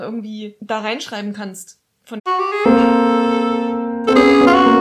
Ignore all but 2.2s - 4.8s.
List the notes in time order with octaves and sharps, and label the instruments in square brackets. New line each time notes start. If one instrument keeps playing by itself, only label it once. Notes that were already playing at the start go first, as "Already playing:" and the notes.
[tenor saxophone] F#4
G4
G#4
[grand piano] A#3 C4 [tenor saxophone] A4
[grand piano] C4 [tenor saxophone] A4
[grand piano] B3 C#4 [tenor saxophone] G#4
[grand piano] B3 C#4
[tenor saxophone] F4
F#4
[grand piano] A#3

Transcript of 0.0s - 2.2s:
irgendwie da reinschreiben kannst, von